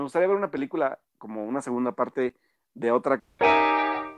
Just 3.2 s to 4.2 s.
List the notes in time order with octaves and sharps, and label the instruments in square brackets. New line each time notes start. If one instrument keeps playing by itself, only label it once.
[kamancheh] D#4 G4 [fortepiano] A#4 E5 [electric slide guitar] C#5 F#5 G#5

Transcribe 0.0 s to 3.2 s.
gustaría ver una película como una segunda parte de otra